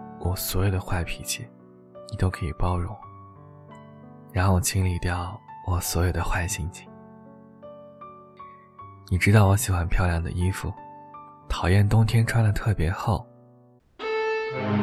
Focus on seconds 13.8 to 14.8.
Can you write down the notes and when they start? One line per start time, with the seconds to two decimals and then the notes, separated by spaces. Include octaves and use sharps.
13.99 A4
14.50 G#2 C3